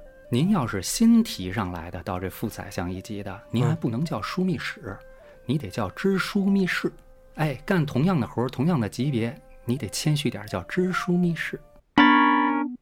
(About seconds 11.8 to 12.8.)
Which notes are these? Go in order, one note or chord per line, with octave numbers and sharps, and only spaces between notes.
B3 C#4 D4 A#4 C#5 B5 A6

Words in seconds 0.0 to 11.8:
您要是新提上来的，到这副宰相一级的，您还不能叫枢密使，你得叫知枢密事。哎，干同样的活儿，同样的级别，你得谦虚点儿，叫知枢密事。